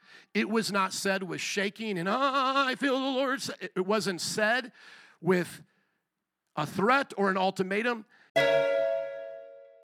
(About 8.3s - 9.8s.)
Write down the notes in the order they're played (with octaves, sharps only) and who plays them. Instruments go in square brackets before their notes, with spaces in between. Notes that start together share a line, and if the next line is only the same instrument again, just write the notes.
[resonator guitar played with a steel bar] A#4 C5 C#5 E5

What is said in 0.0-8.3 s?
It was not said with shaking and, ah, I feel the Lord. It wasn't said with a threat or an ultimatum.